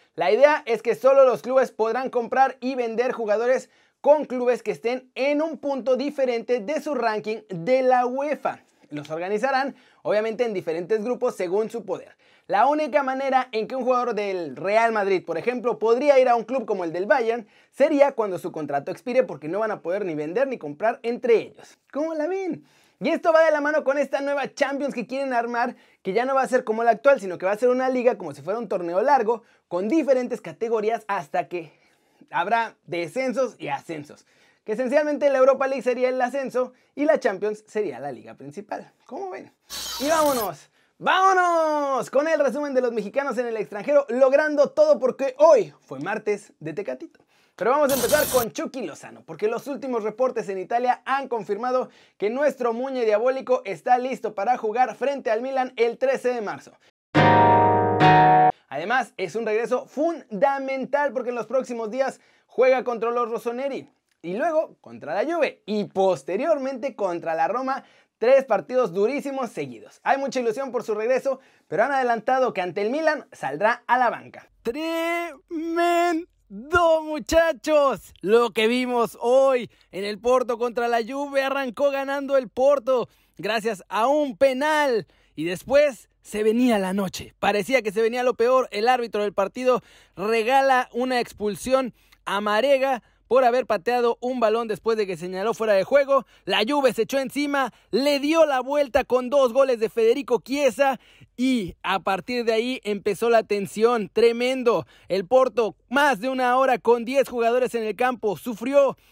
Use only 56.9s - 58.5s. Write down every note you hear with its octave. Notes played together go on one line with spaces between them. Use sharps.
G#2 D#3 F#3 G3 A#3 D#4
D#3 F#3 F#4 A4 G#5 A#5